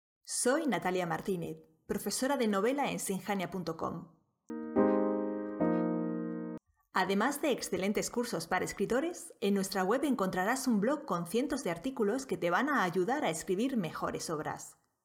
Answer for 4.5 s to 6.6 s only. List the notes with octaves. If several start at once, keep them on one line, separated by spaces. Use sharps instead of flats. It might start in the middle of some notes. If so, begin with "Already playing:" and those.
Already playing: A#3 D#4
G#3 C4 D#4 G4
F3 A#3 D#4